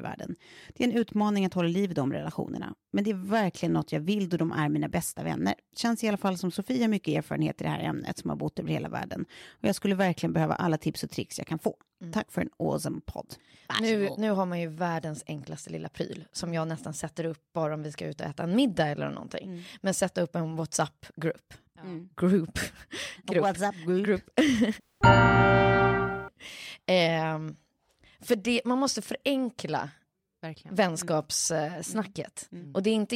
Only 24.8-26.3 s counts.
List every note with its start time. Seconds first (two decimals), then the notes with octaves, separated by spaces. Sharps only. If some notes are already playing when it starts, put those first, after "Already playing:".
25.03 B1 A#2 G4 D5 A#5 F6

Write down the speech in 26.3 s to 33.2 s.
Ehm, för det, man måste förenkla Verkligen. vänskapssnacket. Och det är inte